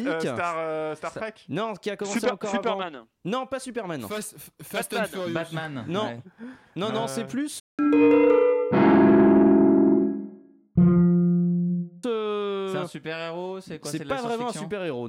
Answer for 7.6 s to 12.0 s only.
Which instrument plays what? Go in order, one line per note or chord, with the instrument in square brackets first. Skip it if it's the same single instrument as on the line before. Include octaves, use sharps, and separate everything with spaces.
[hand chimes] D4
A#4
B4
A4
[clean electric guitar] F#3 G#3 A3 C#4 E4 F4
[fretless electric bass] F3